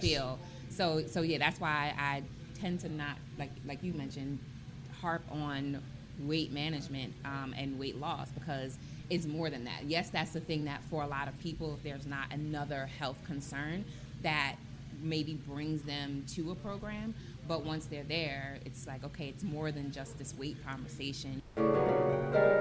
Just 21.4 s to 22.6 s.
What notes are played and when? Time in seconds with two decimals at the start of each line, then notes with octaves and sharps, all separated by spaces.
21.57 A2 C#3 D4
21.73 G2 F#3 B3
21.86 A#2 C#3
22.09 F#5 G5
22.32 G3 G#3 A#4 C5
22.45 D#4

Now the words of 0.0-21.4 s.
feel. So so yeah that's why i tend to not like like you mentioned harp on weight management um, and weight loss because it's more than that. Yes, that's the thing that for a lot of people, if there's not another health concern that maybe brings them to a program, but once they're there, it's like okay, it's more than just this weight conversation.